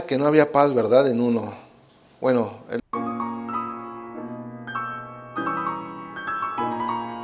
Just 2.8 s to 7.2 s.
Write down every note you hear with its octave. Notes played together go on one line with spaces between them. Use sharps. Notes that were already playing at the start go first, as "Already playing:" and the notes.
A#2 A#3 C#4 C#6
D#6
A#5 C#6
E6
B5 D#6
B2 A#3 D#4
G6
C#6 E6
E3 G3 C#4 D#6 G6
C#6 E6
B5 D#6
A#5 C#6
G6
E6 G#6
C#6 E6
A#2 A#3 D#4 G#5 B5
A#5
B5
A#5 C#6